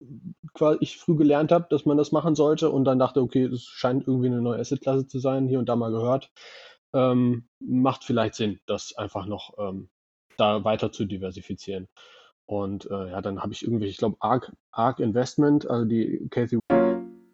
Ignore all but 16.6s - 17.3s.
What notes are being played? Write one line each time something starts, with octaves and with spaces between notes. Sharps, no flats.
F#3 A#3 C#4 F4